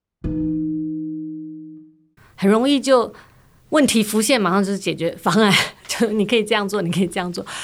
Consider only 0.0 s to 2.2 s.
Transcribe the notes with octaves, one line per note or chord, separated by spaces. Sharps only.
E3 D#4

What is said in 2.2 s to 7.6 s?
很容易就问题浮现，马上就是解决方案，就你可以这样做，你可以这样做。